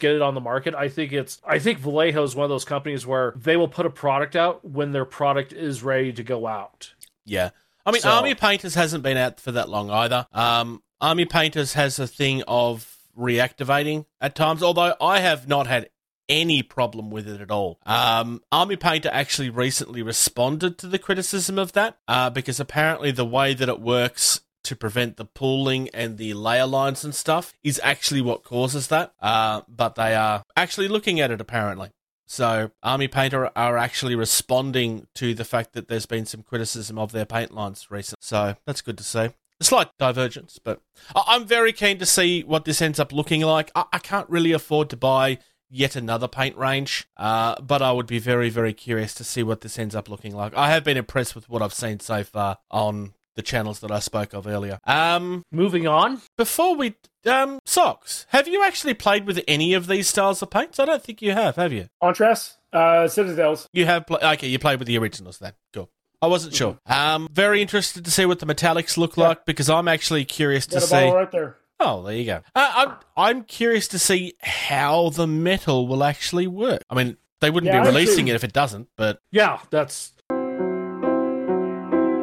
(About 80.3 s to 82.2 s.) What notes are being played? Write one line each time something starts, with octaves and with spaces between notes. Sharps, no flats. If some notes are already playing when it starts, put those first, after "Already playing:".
Already playing: F#3 C4 E4
F#3
C4 E4
F#3
C4 E4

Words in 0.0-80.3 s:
get it on the market. I think it's. I think Vallejo is one of those companies where they will put a product out when their product is ready to go out. Yeah. I mean, So- Army Painters hasn't been out for that long either. Um, Army Painters has a thing of reactivating at times, although I have not had any problem with it at all. Um, Army Painter actually recently responded to the criticism of that uh, because apparently the way that it works to prevent the pooling and the layer lines and stuff is actually what causes that. Uh, but they are actually looking at it apparently. So Army Painter are actually responding to the fact that there's been some criticism of their paint lines recently. So that's good to see. A slight divergence, but I- I'm very keen to see what this ends up looking like. I, I can't really afford to buy yet another paint range, uh, but I would be very, very curious to see what this ends up looking like. I have been impressed with what I've seen so far on the channels that I spoke of earlier. Um, Moving on. before we um socks, have you actually played with any of these styles of paints? I don't think you have, have you? Contrast, uh, Citadels. You have pla okay. You played with the originals then. Cool. I wasn't sure. Um, very interested to see what the metallics look Yeah. like because I'm actually curious to Got a see. bottle right there. Oh, there you go. Uh, I'm I'm curious to see how the metal will actually work. I mean, they wouldn't Yeah, be releasing actually- it if it doesn't. But Yeah, that's